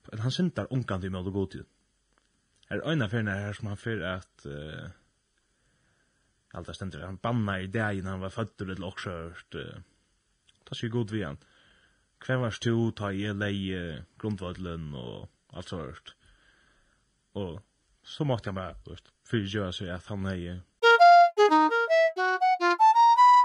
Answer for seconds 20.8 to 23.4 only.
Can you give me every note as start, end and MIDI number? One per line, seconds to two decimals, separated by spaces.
20.82 20.95 70
20.99 21.23 77
21.37 21.48 68
21.50 21.67 63
21.70 21.87 70
21.88 22.06 76
22.16 22.36 66
22.41 22.54 78
22.59 22.73 65
22.79 22.93 81
22.94 23.16 82
23.16 23.40 83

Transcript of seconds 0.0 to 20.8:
at han syntar onkan till mig och gå till. Är ena färna her som han fyrir at, uh, allt det stendur. Han banna i dag innan han var fötter eller också hört. Ta sig god vid han. Kvar var stu, ta i leie, grundvödlen og allt så hört. Og så måtte han bara, vet, fyrtjöra sig at han hei,